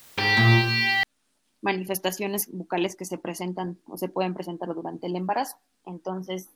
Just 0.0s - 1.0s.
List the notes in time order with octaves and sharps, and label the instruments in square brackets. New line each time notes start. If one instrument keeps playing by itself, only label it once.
[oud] G#2 [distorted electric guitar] G4
[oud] A#2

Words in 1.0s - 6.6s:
manifestaciones bucales que se presentan o se pueden presentar durante el embarazo. Entonces,